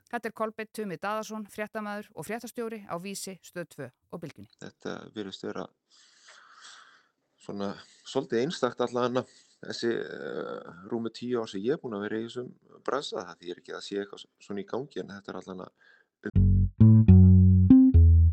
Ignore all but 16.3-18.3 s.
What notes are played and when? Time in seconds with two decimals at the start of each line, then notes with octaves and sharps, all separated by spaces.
16.36 F#1
16.80 A2
17.08 F#2
17.70 C4
17.94 E2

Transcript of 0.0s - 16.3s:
Þetta er Kolbeitt Tumi Dadarsson, fréttamaður og fréttastjóri á Vísi, Stöð 2 og Bilginni. Þetta virðist vera svona svolítið einstakt allavega þessi uh, rúmi tíu ár sem ég er búin að vera í þessum bransa það því er ekki að sé eitthvað svona í gangi en þetta er allavega